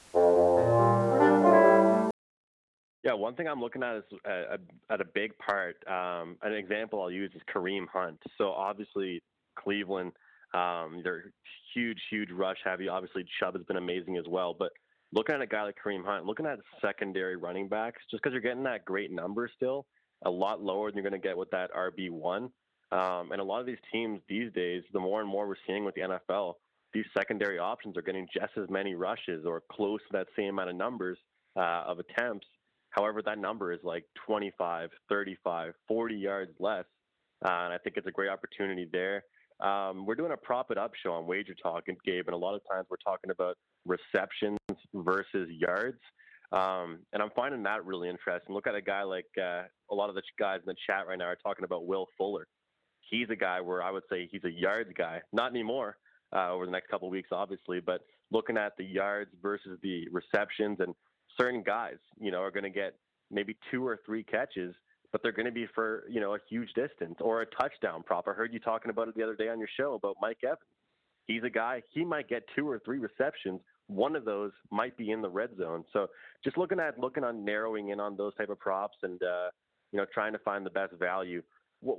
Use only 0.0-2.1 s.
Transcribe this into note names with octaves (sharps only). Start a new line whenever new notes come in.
F2
F2
A#2
G3
A#2
C4
G3 D4
A2 F4
E4
G3
A3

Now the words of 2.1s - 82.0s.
Yeah, one thing I'm looking at is uh, at a big part. Um, an example I'll use is Kareem Hunt. So obviously Cleveland, um, they're huge, huge rush heavy. Obviously Chubb has been amazing as well. But looking at a guy like Kareem Hunt, looking at secondary running backs, just because you're getting that great number still, a lot lower than you're going to get with that RB one. Um, and a lot of these teams these days, the more and more we're seeing with the NFL, these secondary options are getting just as many rushes or close to that same amount of numbers uh, of attempts. However, that number is like 25, 35, 40 yards less. Uh, and I think it's a great opportunity there. Um, we're doing a prop it up show on Wager Talk, and Gabe, and a lot of times we're talking about receptions versus yards. Um, and I'm finding that really interesting. Look at a guy like uh, a lot of the guys in the chat right now are talking about Will Fuller he's a guy where I would say he's a yards guy. Not anymore uh, over the next couple of weeks, obviously, but looking at the yards versus the receptions and certain guys, you know, are going to get maybe two or three catches, but they're going to be for, you know, a huge distance or a touchdown prop. I heard you talking about it the other day on your show about Mike Evans. He's a guy, he might get two or three receptions. One of those might be in the red zone. So just looking at looking on narrowing in on those type of props and uh, you know trying to find the best value what,